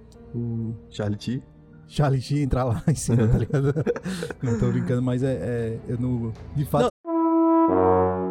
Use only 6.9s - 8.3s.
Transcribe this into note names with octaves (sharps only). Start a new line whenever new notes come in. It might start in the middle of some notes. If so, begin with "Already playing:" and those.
E4
F#2